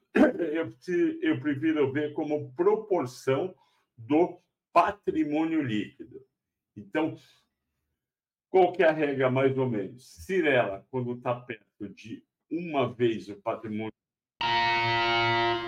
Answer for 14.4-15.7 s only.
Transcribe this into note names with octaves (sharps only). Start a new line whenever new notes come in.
F4 A#5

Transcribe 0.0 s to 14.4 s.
eu, eu prefiro ver como proporção do patrimônio líquido. Então, qual que é a regra, mais ou menos? Cirela, quando está perto de uma vez o patrimônio,